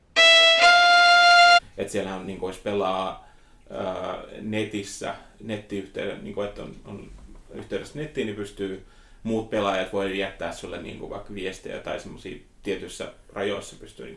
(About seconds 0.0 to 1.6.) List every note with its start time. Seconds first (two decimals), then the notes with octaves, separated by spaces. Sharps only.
0.16 E5
0.61 F5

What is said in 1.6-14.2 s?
että siellä on, niin kuin, pelaa ää, netissä, nettiyhteyden, niin kuin, että on, on yhteydessä nettiin, niin pystyy muut pelaajat voi jättää sulle niin kuin vaikka viestejä tai semmoisia tietyissä rajoissa pystyy niin